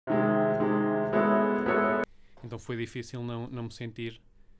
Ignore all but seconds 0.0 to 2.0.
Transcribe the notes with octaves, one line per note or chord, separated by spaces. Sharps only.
C3 D#3 G#3
C3 D#3 G#3
G#3 B3 E4 A4 C#5
G#3 B3 E4 A4 C#5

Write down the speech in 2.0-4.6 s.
então foi difícil não, não me sentir.